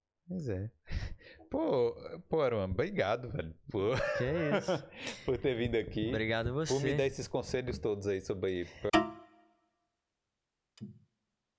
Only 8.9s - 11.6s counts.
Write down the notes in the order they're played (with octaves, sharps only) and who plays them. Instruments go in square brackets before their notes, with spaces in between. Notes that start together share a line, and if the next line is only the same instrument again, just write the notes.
[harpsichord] E4 F4 A#5 D6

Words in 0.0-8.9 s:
Pois é. Pô, pô, Aruan, obrigado, velho, por, Que isso. por ter vindo aqui. Obrigado Por me você. dar esses conselhos todos aí sobre